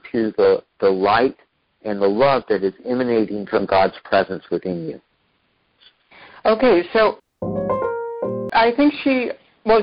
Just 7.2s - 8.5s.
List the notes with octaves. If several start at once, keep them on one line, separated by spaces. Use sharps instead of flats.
A#1 G#2 G3 C5
C#5
C5
A#4
A#2 G3 C5